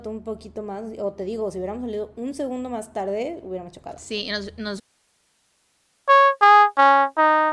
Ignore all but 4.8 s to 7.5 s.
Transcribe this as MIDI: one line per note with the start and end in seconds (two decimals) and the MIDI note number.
6.08 6.29 73
6.41 6.64 68
6.77 7.04 61
7.17 7.50 63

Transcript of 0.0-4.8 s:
tú un poquito más, o te digo, si hubiéramos salido un segundo más tarde, hubiéramos chocado. Sí, y nos, nos